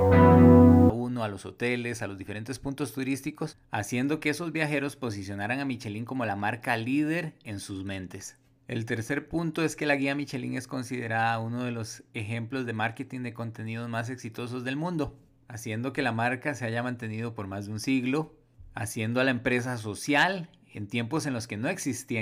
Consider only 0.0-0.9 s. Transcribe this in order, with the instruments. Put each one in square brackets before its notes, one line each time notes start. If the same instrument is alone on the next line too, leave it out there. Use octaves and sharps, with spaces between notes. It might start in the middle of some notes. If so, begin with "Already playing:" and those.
Already playing: [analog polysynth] F#2 [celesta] B4
[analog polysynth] E3 B3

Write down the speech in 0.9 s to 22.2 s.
uno, a los hoteles, a los diferentes puntos turísticos, haciendo que esos viajeros posicionaran a Michelin como la marca líder en sus mentes. El tercer punto es que la guía Michelin es considerada uno de los ejemplos de marketing de contenidos más exitosos del mundo. haciendo que la marca se haya mantenido por más de un siglo, haciendo a la empresa social en tiempos en los que no existía